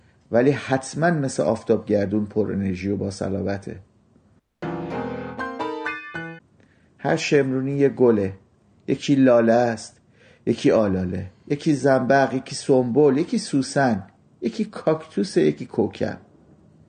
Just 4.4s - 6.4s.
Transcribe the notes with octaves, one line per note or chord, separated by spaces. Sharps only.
C2 F#2 E3 F3
E2 B2 G#3 C4 A#4
A#3 C4 C6 G6
D#4 A4 A#4 A5 B5
D6 F#6 A6 C7 D#7
E3 F#6